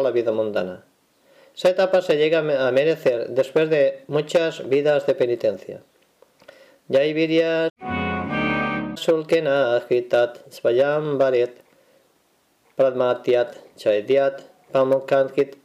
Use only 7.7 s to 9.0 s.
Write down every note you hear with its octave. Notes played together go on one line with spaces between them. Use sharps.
F2 C#3 F3 G#3 B3 F#4
D2 D3 F#3 B3 D#4 G4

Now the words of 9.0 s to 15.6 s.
Sulkena Svayam Varet Pradmatyat Chaidyat Pamukankit